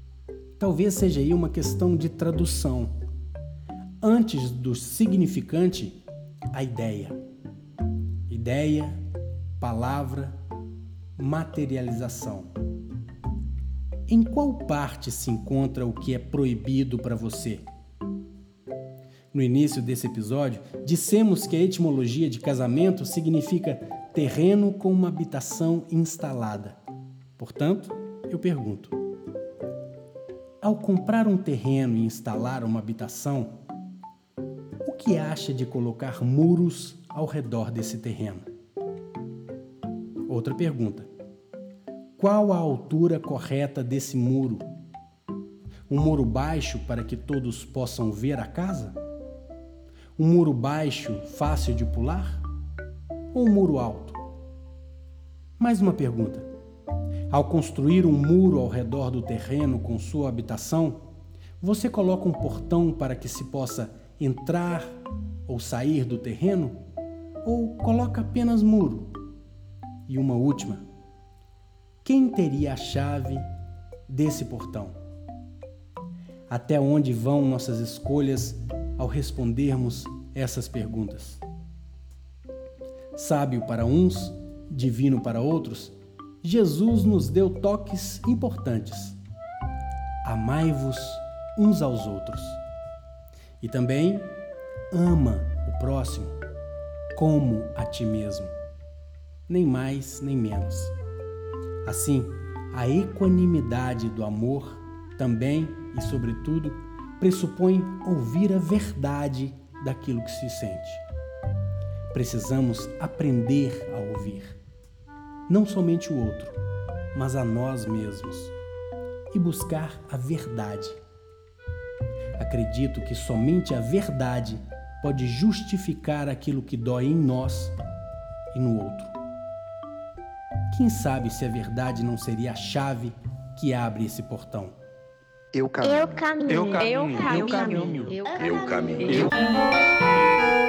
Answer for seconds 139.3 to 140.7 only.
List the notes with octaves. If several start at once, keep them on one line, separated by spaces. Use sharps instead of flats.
A3 A#3 D4 A6
C4 C#4 A4
F4 D5 F5 A#5 D7
F3 G3 A4 B4 B5
D#4
B3 A#4 G#5